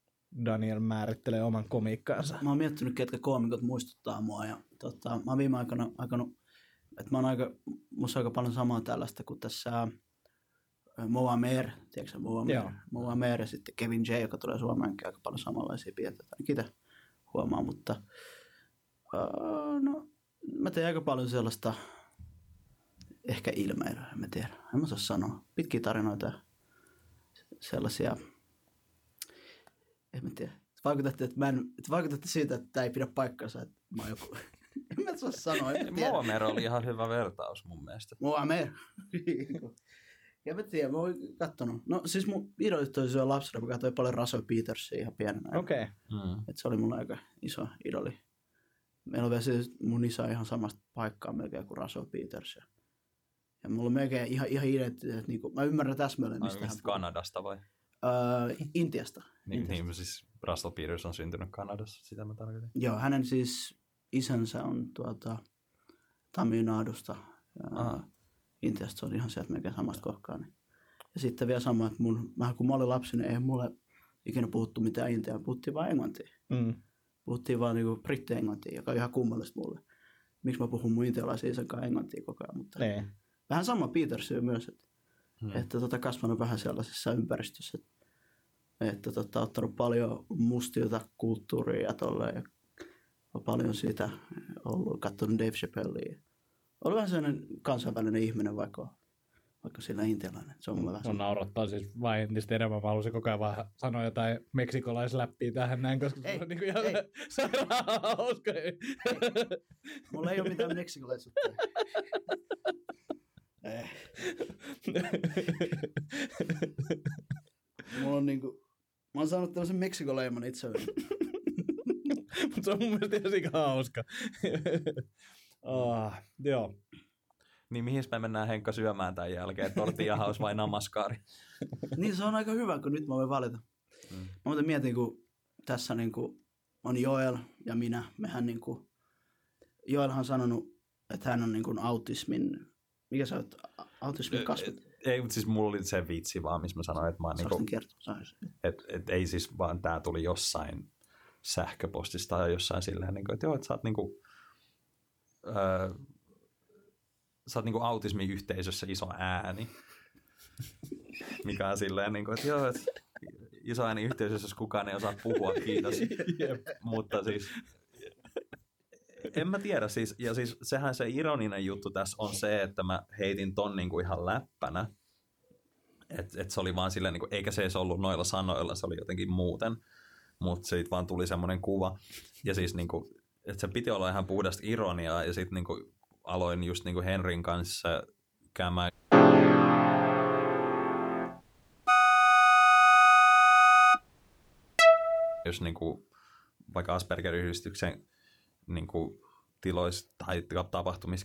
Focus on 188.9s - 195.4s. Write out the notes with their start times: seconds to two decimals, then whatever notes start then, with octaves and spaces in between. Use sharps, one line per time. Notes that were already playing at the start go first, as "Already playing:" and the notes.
189.12 A2 C3 F3 D4 G#4 F5
191.88 F#5 D#6
194.79 E5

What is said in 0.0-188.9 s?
Daniel määrittelee oman komiikkaansa? mä oon miettinyt, ketkä koomikot muistuttaa mua. Ja, tota, mä oon viime aikana aikanut, että mä oon aika, musta on aika paljon samaa tällaista kuin tässä äh, Moa Mer, tiedätkö Moa Mer? Joo. Moa Mer ja sitten Kevin J, joka tulee Suomeenkin aika paljon samanlaisia piirteitä. Ainakin huomaa, mutta uh, no, mä teen aika paljon sellaista ehkä ilmeilyä, en mä tiedä. En mä saa sanoa. Pitkiä tarinoita. sellaisia, en mä tiedä, vaikutatte, että mä en, että vaikutatte siitä, että tämä ei pidä paikkansa, että mä oon joku, en mä saa sanoa, en mä tiedä. Muomer oli ihan hyvä vertaus mun mielestä. Muammer. ja mä tiedän, mä oon kattonut. No siis mun idolit oli silloin lapsena, mä katsoin paljon Russell Petersia ihan pienenä. Okei. Okay. Mm. Et se oli mulla aika iso idoli. Meillä on vielä siis mun isä ihan samasta paikkaa melkein kuin Russell Peters. Ja, ja mulla on melkein ihan, ihan identiteet, niin kuin, mä ymmärrän täsmälleen, Ai, mistä hän mistä puhuu. Kanadasta vai? Öö, Intiasta. Niin, Intiasta. niin, siis Russell Peters on syntynyt Kanadassa, sitä mä tarkoitin. Joo, hänen siis isänsä on tuota. Ja Aha. Intiasta se on ihan sieltä melkein samasta kohkaa. Niin. Ja sitten vielä sama, että mun, mä, kun mä olin lapsi, niin ei mulle ikinä puhuttu mitään intiaa, puhuttiin vain englantia. Mm. Puhuttiin vaan niinku britti-englantia, joka on ihan kummallista mulle. Miksi mä puhun mun intialaisen isän kanssa englantia koko ajan, mutta Niin. vähän sama Peters myös, että, Hmm. että tota, kasvanut vähän sellaisessa ympäristössä, että, että tota, ottanut paljon mustilta kulttuuria ja tolleen, ja on paljon siitä ollut, katsonut Dave Chappellia. Oli vähän sellainen kansainvälinen ihminen, vaikka, vaikka sillä intialainen. Se on vähän Mun naurattaa siis vain entistä enemmän. Mä halusin koko ajan vaan sanoa jotain meksikolaisläppiä tähän näin, koska se Ei, on niin kuin ihan ei. sairaan hauska. Mulla ei ole mitään meksikolaisuutta. Eh. Mulla on niinku, mä oon saanut tämmöisen meksikoleiman itselleni. Mutta se on mun mielestä ihan hauska. oh, joo. Niin mihin me mennään Henkka syömään tämän jälkeen? Tortilla house vai namaskaari? niin se on aika hyvä, kun nyt mä voin valita. Mm. Mä muuten mietin, kun tässä niinku on Joel ja minä. Mehän niinku, Joelhan on sanonut, että hän on niinku autismin, mikä sä oot, autismin kasvot. Ei, mutta siis mulla oli se vitsi vaan, missä mä sanoin, että mä oon niinku... kertoa, et, et ei siis vaan tää tuli jossain sähköpostista tai jossain silleen, niin kuin, että joo, että sä oot niinku, öö, sä oot niinku autismiyhteisössä iso ääni. Mikä on silleen, niin kuin, että joo, että iso ääni yhteisössä, jos kukaan ei osaa puhua, kiitos. Mutta siis en mä tiedä, siis, ja siis sehän se ironinen juttu tässä on se, että mä heitin ton niinku ihan läppänä, että et se oli vaan silleen, niinku, eikä se edes ollut noilla sanoilla, se oli jotenkin muuten, mutta siitä vaan tuli semmoinen kuva, ja siis niinku, että se piti olla ihan puhdasta ironiaa, ja sitten niinku, aloin just niinku Henrin kanssa käymään